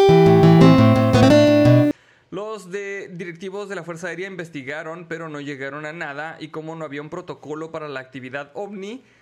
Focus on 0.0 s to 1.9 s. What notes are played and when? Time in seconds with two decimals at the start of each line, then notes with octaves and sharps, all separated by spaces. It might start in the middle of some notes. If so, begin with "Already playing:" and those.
Already playing: G4
0.09 E3
0.26 A2
0.43 E3
0.61 A2 C4
0.78 A2
0.96 A2
1.13 A2 B3
1.23 C4
1.30 A2 D4
1.47 A2
1.65 B2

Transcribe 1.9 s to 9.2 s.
Los de directivos de la Fuerza Aérea investigaron, pero no llegaron a nada y como no había un protocolo para la actividad ovni,